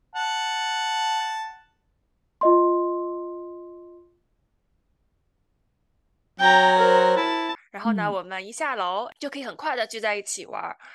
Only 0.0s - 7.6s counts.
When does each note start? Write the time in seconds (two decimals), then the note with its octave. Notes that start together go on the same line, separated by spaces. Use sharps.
0.15 F#5 A5
2.41 F4 D#5 C6
6.40 F#3 G5 A#5
6.78 A#4 C5
7.17 E4 A5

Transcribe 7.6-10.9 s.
然后呢，我们一下楼就可以很快的聚在一起玩。